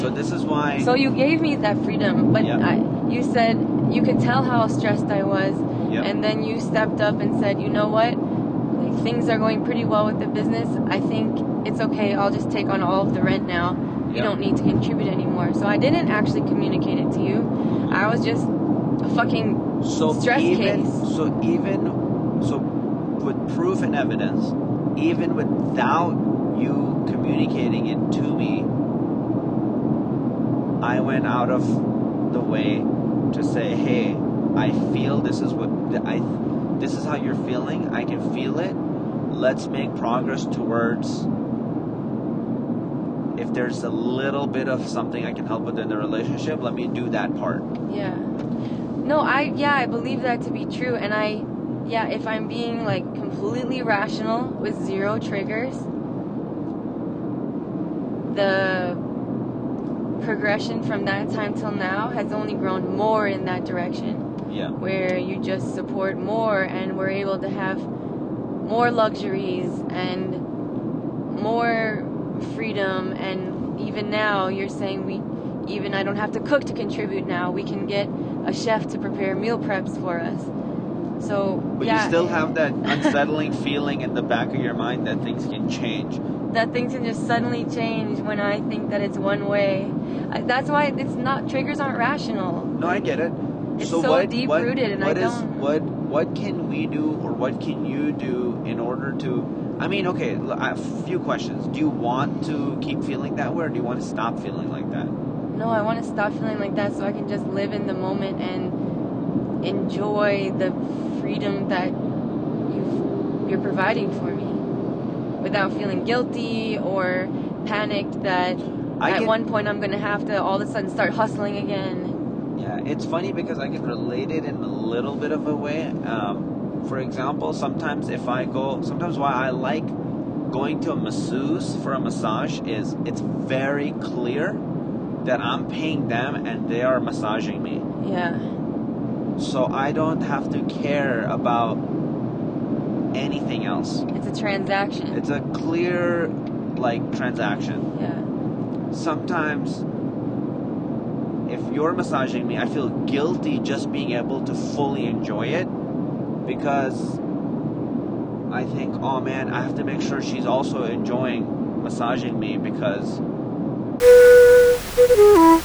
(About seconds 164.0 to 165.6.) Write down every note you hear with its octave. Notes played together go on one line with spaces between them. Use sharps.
B4
B4
B4
G#4
E4